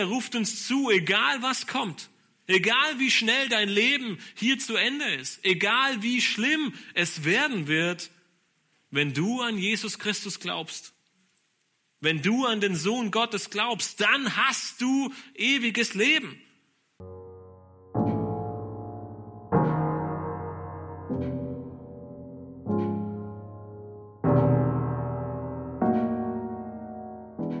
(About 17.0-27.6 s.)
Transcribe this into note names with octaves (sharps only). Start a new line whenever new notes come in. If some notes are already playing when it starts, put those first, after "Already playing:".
Already playing: F#2
A#1 G#2 E3 A3 C#4
F#1 F#2 D#3
F1 E2 C3
G#2 F3 G#3 C#4 F4
E1 E2 C3 D#3
A2 F#3 A#3 D#4 F#4
E3 G#3 B3 D4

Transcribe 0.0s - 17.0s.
er ruft uns zu, egal was kommt, Egal wie schnell dein Leben hier zu Ende ist, egal wie schlimm es werden wird, wenn du an Jesus Christus glaubst, wenn du an den Sohn Gottes glaubst, dann hast du ewiges Leben.